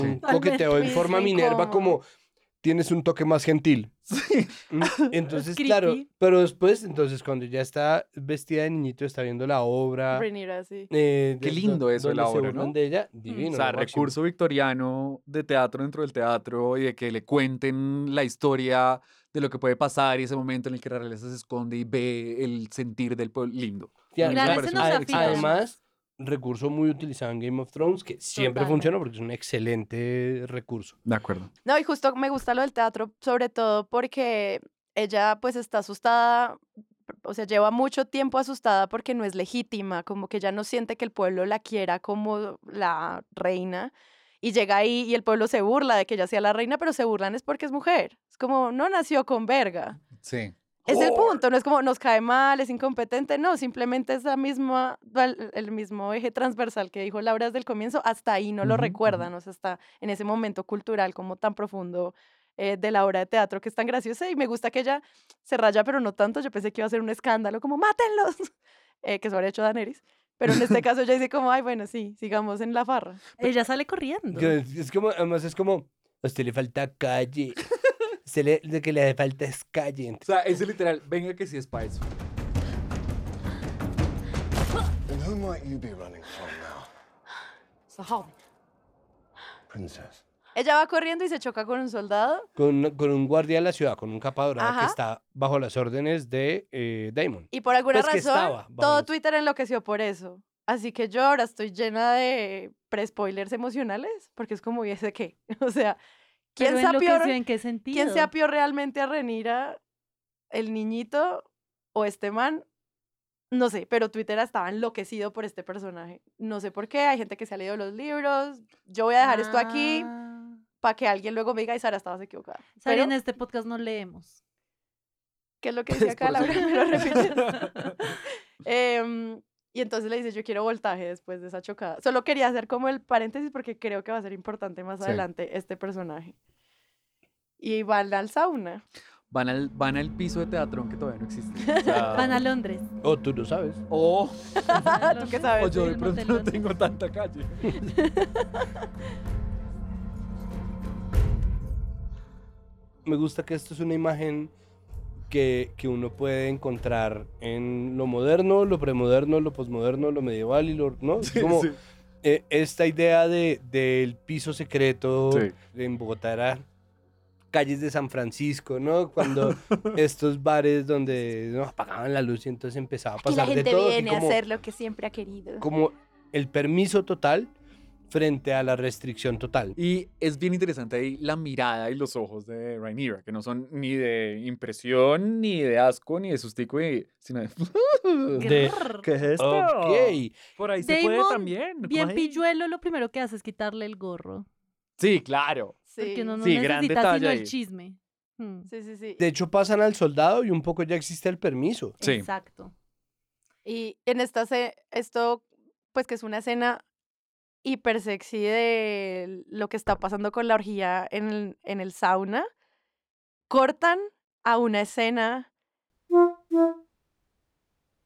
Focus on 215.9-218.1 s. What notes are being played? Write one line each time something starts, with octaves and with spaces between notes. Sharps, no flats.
F4
E4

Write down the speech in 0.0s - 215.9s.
Un coqueteo en forma Minerva como tienes un toque más gentil. Mm, Entonces, claro, pero después, entonces, cuando ya está vestida de niñito, está viendo la obra. Rhaenyra, sí. eh, Qué lindo do- eso de la obra, ¿no? de ella, divino. o sea, recurso victoriano de teatro dentro del teatro y de que le cuenten la historia de lo que puede pasar y ese momento en el que la realeza se esconde y ve el sentir del pueblo. Lindo. Fila. Además, recurso muy utilizado en Game of Thrones, que siempre Totalmente. funciona porque es un excelente recurso. De acuerdo. No, y justo me gusta lo del teatro, sobre todo porque ella pues está asustada, o sea, lleva mucho tiempo asustada porque no es legítima, como que ya no siente que el pueblo la quiera como la reina. Y llega ahí y el pueblo se burla de que ella sea la reina, pero se burlan es porque es mujer. Es como, no nació con verga. Sí. Es el punto, no es como nos cae mal, es incompetente, no, simplemente es la misma, el, mismo eje transversal que dijo Laura desde el comienzo, hasta ahí no lo recuerdan, o sea, está en ese momento cultural como tan profundo eh, de la obra de teatro que es tan graciosa y me gusta que ella se raya, pero no tanto, yo pensé que iba a ser un escándalo, como mátenlos, eh, que eso habría hecho Daenerys, pero en este caso ella dice como, ay, bueno, sí, sigamos en la farra. Ella sale corriendo. Es como, además es como, a usted le falta calle. Se le, lo que le falta es calle. O sea, ese literal, venga que sí es para eso. And who might you be running from now? It's the Hobbit. Princess. Ella va corriendo y se choca con un soldado. Con, con un guardia de la ciudad, con un capa dorada que está bajo las órdenes de eh, Daemon. Y por alguna Pues razón, todo los- Twitter enloqueció por eso. Así que yo ahora estoy llena de pre-spoilers emocionales, porque es como, ¿y ese qué? O sea, ¿quién Pero se, apió, enloqueció en qué sentido? ¿quién se apió realmente a Renira? ¿El niñito o este man? No sé, pero Twitter estaba enloquecido por este personaje. No sé por qué, hay gente que se ha leído los libros. Yo voy a dejar esto aquí Ah. para que alguien luego me diga, y Sara, estabas equivocada. Sara, Pero, en este podcast no leemos. ¿Qué es lo que Es acá Laura? ¿Me lo repites? Em, y entonces le dice, yo quiero voltaje después de esa chocada. Solo quería hacer como el paréntesis porque creo que va a ser importante más Sí. adelante este personaje. Y van al sauna. Van al, van al piso de teatro que todavía no existe. O sea, Van a Londres. O tú lo sabes. O, ¿Tú qué sabes? o yo de pronto no tengo tanta calle. Me gusta que esto es una imagen que, que uno puede encontrar en lo moderno, lo premoderno, lo posmoderno, lo medieval y lo... ¿no? Es Sí, como sí. eh, esta idea de, del piso secreto Sí. en Bogotá era calles de San Francisco, ¿no? Cuando estos bares donde ¿no? apagaban la luz y entonces empezaba a la pasar de gente todo. así viene a hacer lo que siempre ha querido. como el permiso total frente a la restricción total. Y es bien interesante ahí la mirada y los ojos de Rhaenyra, que no son ni de impresión, ni de asco, ni de sustico, y- sino de... De- ¿Qué es esto? Ok. Por ahí se puede Damon, también. Bien pilluelo, lo primero que hace es quitarle el gorro. Sí, claro. Sí. Porque uno no Sí, gran necesita detalle sino ahí. el chisme. Hmm, sí, sí, sí. De hecho, pasan al soldado y un poco ya existe el permiso. Sí. Exacto. Y en esta, se- esto, pues que es una escena hiper sexy de lo que está pasando con la orgía en el, en el sauna, cortan a una escena